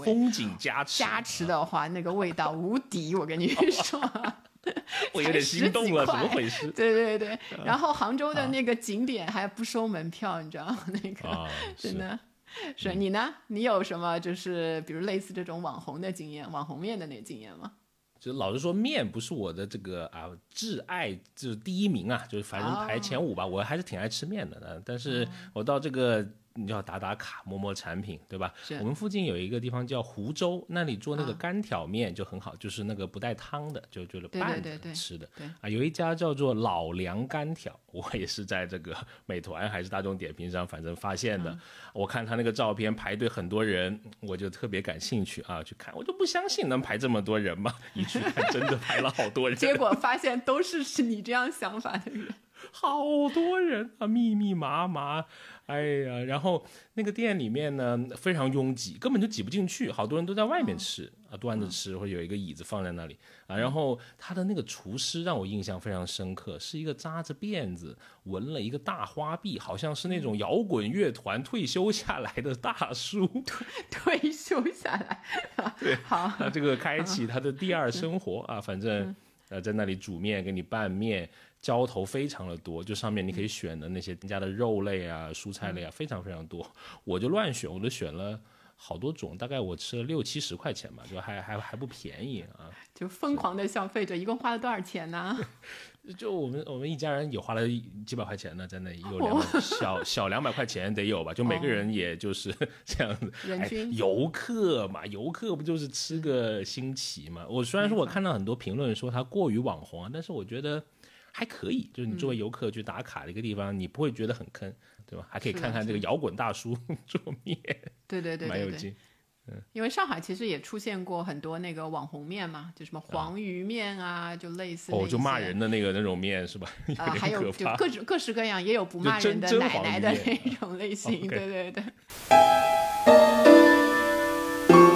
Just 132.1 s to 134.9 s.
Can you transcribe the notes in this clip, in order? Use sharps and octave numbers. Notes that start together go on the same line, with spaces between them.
E5 G5 G#5
A#3 D#5 A5
D4 E4 B4 D5
F3 C#6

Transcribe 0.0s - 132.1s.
风景加持，加持的话，那个味道无敌，我跟你说。我有点心动了，怎么回事？对对对，然后杭州的那个景点还不收门票，你知道吗？那个、啊，是真的。是你呢？你有什么就是比如类似这种网红的经验，网红面的那个经验吗？就老实说，面不是我的这个啊挚爱，就是第一名啊，就是反正排前五吧。我还是挺爱吃面的呢，但是我到这个你就要打打卡，摸摸产品，对吧？我们附近有一个地方叫湖州，那里做那个啊干挑面就很好，就是那个不带汤的，就就是拌着吃的。对啊，有一家叫做老梁干挑，我也是在这个美团还是大众点评上，反正发现的。我看他那个照片排队很多人，我就特别感兴趣啊，去看，我就不相信能排这么多人嘛，一去看真的排了好多人， 结果发现都是是你这样想法的人。好多人啊，密密麻麻，哎呀，然后那个店里面呢非常拥挤，根本就挤不进去，好多人都在外面吃、啊，端着吃，或者有一个椅子放在那里啊。然后他的那个厨师让我印象非常深刻，是一个扎着辫子、纹了一个大花臂，好像是那种摇滚乐团退休下来的大叔。退退休下来，对，好，这个开启他的第二生活啊，反正呃在那里煮面，给你拌面，浇头非常的多，就上面你可以选的那些添加的肉类啊、蔬菜类啊，非常非常多。我就乱选，我都选了好多种，大概我吃了六七十块钱吧，就还还还不便宜啊。就疯狂的消费者，一共花了多少钱呢？就我们我们一家人也花了几百块钱呢，在那有两百小 小两百块钱得有吧，就每个人也就是这样子。人均哎、游客嘛，游客不就是吃个新奇嘛？我虽然说我看到很多评论说它过于网红啊，但是我觉得还可以。就是你作为游客去打卡的一个地方，你不会觉得很坑，对吧？还可以看看这个摇滚大叔做面，对对对对对。蛮有劲。因为上海其实也出现过很多那个网红面嘛，就什么黄鱼面啊，就类似哦，就骂人的那个那种面是吧？啊、有还。有就各种各式各样，也有不骂人的奶奶的那种类型， 对对对，